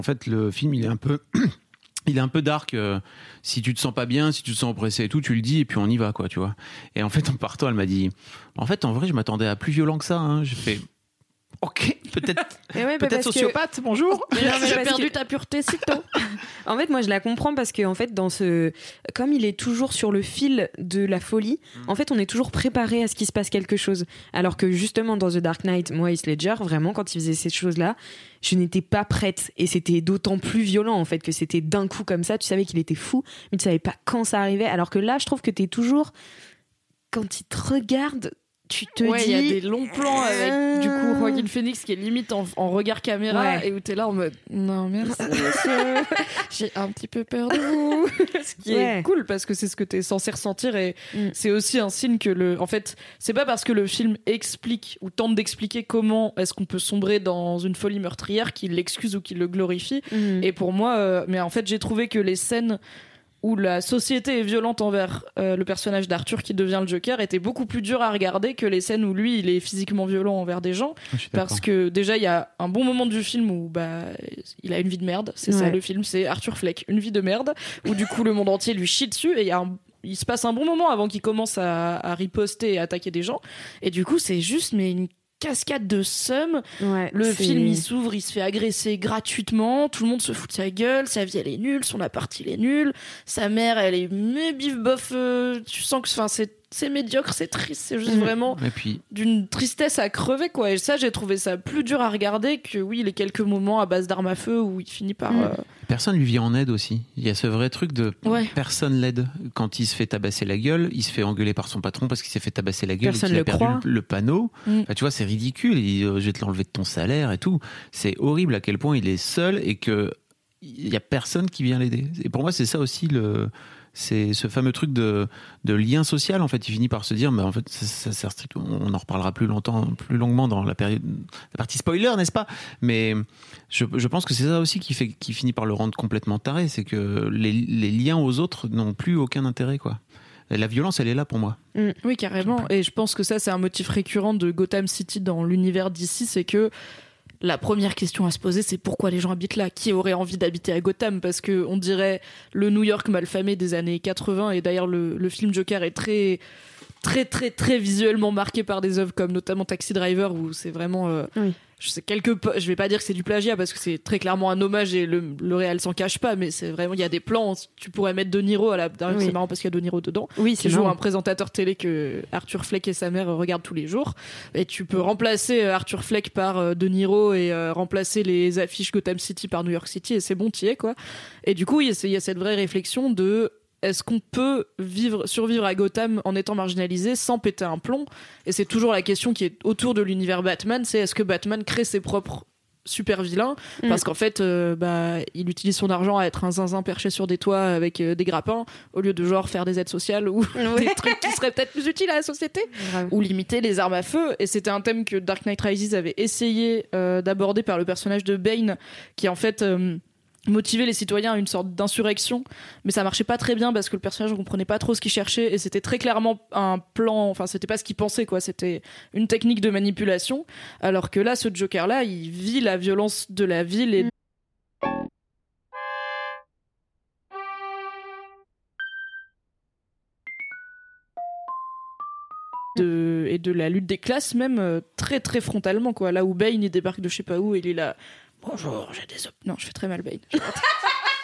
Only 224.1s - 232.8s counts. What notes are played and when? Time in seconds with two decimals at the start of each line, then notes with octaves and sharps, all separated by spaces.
224.83 E1 C#5 G5 A5
225.74 C5 D5 G#5 C6
227.34 G4
228.80 G6
230.27 C7
230.40 C#7
230.51 F#6
231.17 F5
231.48 C6
232.00 D6
232.31 D#6
232.53 B5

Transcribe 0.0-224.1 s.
en fait le film il est un peu il est un peu dark. euh, si tu te sens pas bien, si tu te sens oppressé et tout, tu le dis et puis on y va, quoi, tu vois. Et en fait, en partant, elle m'a dit, en fait, en vrai, je m'attendais à plus violent que ça. Hein. J'ai fait, ok, peut-être, Et ouais, bah, peut-être parce que- sociopathe. Bonjour. J'ai perdu que- ta pureté si tôt. En fait, moi, je la comprends parce que, en fait, dans ce, comme il est toujours sur le fil de la folie, Mm. en fait, on est toujours préparé à ce qu'il se passe quelque chose. Alors que justement, dans The Dark Knight, moi, Heath Ledger, vraiment, quand il faisait ces choses-là, je n'étais pas prête. Et c'était d'autant plus violent, en fait, que c'était d'un coup comme ça. Tu savais qu'il était fou, mais tu savais pas quand ça arrivait. Alors que là, je trouve que t'es toujours, quand il te regarde, tu te ouais, dis il y a des longs plans avec du coup Euh. Joaquin Phoenix qui est limite en, en regard caméra Ouais. et où t'es là en mode non merci monsieur, j'ai un petit peu peur de vous. ce qui Ouais. est cool parce que c'est ce que t'es censé ressentir et Mm. c'est aussi un signe que le, en fait, c'est pas parce que le film explique ou tente d'expliquer comment est-ce qu'on peut sombrer dans une folie meurtrière qu'il l'excuse ou qu'il le glorifie. Mhm. Et pour moi, euh, mais en fait, j'ai trouvé que les scènes où la société est violente envers euh, le personnage d'Arthur qui devient le Joker étaient beaucoup plus dures à regarder que les scènes où lui, il est physiquement violent envers des gens. D'accord. Parce que déjà, il y a un bon moment du film où bah, il a une vie de merde. C'est ça le film, c'est Arthur Fleck, une vie de merde, où du coup le monde entier lui chie dessus et il y a un- il se passe un bon moment avant qu'il commence à, à riposter et à attaquer des gens. Et du coup, c'est juste mais une cascade de seum. Ouais, Le film, il s'ouvre, il se fait agresser gratuitement, tout le monde se fout de sa gueule, sa vie, elle est nulle, son appart, il est nul, sa mère, elle est mais bif bof, euh, tu sens que enfin, c'est c'est médiocre, c'est triste, c'est juste Mhm. vraiment puis, d'une tristesse à crever, quoi. Et ça, j'ai trouvé ça plus dur à regarder que, oui, les quelques moments à base d'armes à feu où il finit par... Mhm. euh, personne lui vient en aide aussi. Il y a ce vrai truc de Ouais. personne l'aide. Quand il se fait tabasser la gueule, il se fait engueuler par son patron parce qu'il s'est fait tabasser la gueule Personne et qu'il a le perdu croit. le, panneau. Mm. Enfin, tu vois, c'est ridicule. Il dit, euh, je vais te l'enlever de ton salaire et tout. C'est horrible à quel point il est seul et que il y a personne qui vient l'aider. Et pour moi, c'est ça aussi le, c'est ce fameux truc de, de lien social. En fait, il finit par se dire, mais en fait, ça, ça sert strict- On en reparlera plus longtemps, plus longuement dans la période, la partie spoiler, n'est-ce pas? Mais je, je pense que c'est ça aussi qui fait, qui finit par le rendre complètement taré, c'est que les, les liens aux autres n'ont plus aucun intérêt, quoi. La violence, elle est là pour moi. Oui, carrément. Et je pense que ça, c'est un motif récurrent de Gotham City dans l'univers d'ici, c'est que la première question à se poser, c'est pourquoi les gens habitent là? Qui aurait envie d'habiter à Gotham? Parce que on dirait le New York malfamé des années 80, et d'ailleurs le, le film Joker est très très très très visuellement marqué par des œuvres comme notamment Taxi Driver où c'est vraiment euh, Oui. je sais quelque je vais pas dire que c'est du plagiat parce que c'est très clairement un hommage et le, le réel s'en cache pas mais c'est vraiment il y a des plans tu pourrais mettre De Niro à la Oui. c'est marrant parce qu'il y a De Niro dedans Oui, qui c'est joue marrant. un présentateur télé que Arthur Fleck et sa mère regardent tous les jours. Et tu peux remplacer euh, Arthur Fleck par euh, De Niro et euh, remplacer les affiches Gotham City par New York City et c'est bon, t'y es quoi. Et du coup, il y, a- il y a cette vraie réflexion de est-ce qu'on peut vivre, survivre à Gotham en étant marginalisé sans péter un plomb? Et c'est toujours la question qui est autour de l'univers Batman, c'est est-ce que Batman crée ses propres super vilains parce qu'en fait euh, bah il utilise son argent à être un zinzin perché sur des toits avec euh, des grappins au lieu de genre faire des aides sociales ou des trucs qui seraient peut-être plus utiles à la société. Ou limiter les armes à feu. Et c'était un thème que Dark Knight Rises avait essayé euh, d'aborder par le personnage de Bane qui en fait motivait les citoyens à une sorte d'insurrection mais ça marchait pas très bien parce que le personnage ne comprenait pas trop ce qu'il cherchait et c'était très clairement un plan enfin c'était pas ce qu'il pensait quoi c'était une technique de manipulation alors que là ce Joker là il vit la violence de la ville et Mm.